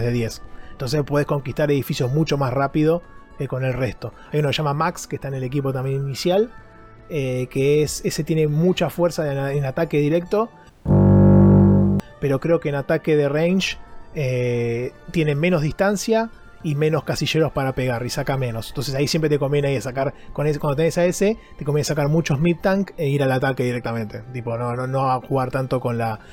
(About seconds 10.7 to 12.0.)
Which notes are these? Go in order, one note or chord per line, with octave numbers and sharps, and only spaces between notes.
G1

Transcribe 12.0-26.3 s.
pero creo que en ataque de range eh, tiene menos distancia y menos casilleros para pegar y saca menos. Entonces ahí siempre te conviene sacar, con ese, cuando tenés a ese, te conviene sacar muchos mid tank e ir al ataque directamente. Tipo, no, no, no a jugar tanto con, la,